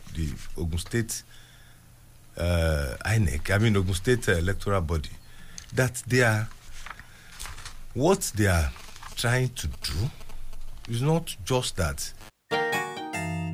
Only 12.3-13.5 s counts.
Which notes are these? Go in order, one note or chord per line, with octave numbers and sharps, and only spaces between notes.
D#3 A#3 F5 G5 A#6
F#4 G#5 C#6 D6
D#4 G5
F#2 E3 F5 A5 A#5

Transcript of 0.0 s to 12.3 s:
the Ogun State uh, INEC, I mean Ogun State uh, electoral body, that they are what they are trying to do is not just that